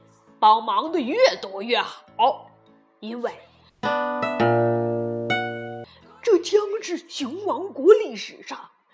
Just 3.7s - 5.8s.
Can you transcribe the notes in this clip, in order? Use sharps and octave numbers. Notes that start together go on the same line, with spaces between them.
B3 D4
E5
A#2
F#5